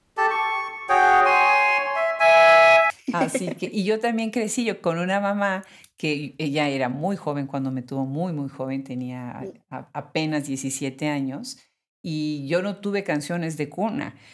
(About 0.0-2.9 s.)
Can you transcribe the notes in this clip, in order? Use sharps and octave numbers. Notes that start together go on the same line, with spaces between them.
G4 A4 A5
C#6
F#4 G#4 C#5 G5
C#5 G#5 C6
E5
E5 G#5